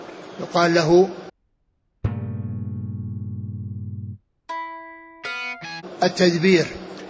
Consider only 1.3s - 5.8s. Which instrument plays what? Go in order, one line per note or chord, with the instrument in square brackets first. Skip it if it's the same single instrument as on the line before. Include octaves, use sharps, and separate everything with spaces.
[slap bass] G2 A#2 C#3 A3
[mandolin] E4
[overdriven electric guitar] B3 [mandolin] F5
[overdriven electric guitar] E2 G#5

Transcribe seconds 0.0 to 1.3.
يقال له